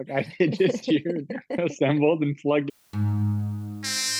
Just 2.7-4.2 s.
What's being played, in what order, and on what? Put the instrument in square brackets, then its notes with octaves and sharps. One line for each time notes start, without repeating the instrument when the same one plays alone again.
[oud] G#2
[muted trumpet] C4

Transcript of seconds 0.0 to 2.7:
like I did this year, assembled and plugged